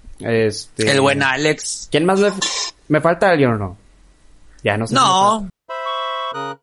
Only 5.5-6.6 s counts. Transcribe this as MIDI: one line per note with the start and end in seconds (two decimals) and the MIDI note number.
5.69 6.31 72
5.69 6.31 76
5.69 6.31 83
5.85 6.34 85
6.34 6.52 49
6.34 6.52 70
6.34 6.51 87
6.34 6.52 90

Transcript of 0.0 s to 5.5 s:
Este... El buen Alex. ¿Quién más me, me falta alguien o no? Ya no sé. No.